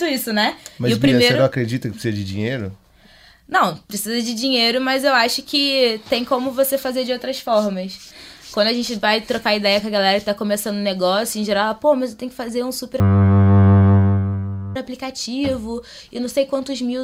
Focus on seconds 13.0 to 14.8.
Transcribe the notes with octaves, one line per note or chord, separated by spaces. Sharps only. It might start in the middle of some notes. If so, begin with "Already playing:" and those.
Already playing: G2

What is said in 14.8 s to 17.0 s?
aplicativo e não sei quantos mil